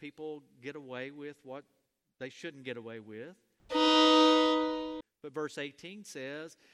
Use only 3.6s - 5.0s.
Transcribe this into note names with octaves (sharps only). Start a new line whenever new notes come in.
D#4 B4